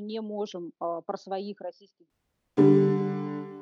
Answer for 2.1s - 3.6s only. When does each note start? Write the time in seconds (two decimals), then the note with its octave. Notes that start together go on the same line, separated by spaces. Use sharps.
2.57 D3 G3